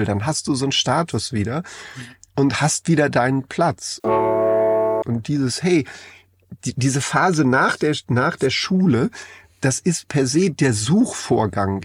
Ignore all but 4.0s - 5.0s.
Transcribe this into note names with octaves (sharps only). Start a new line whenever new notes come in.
A2 F#3 A3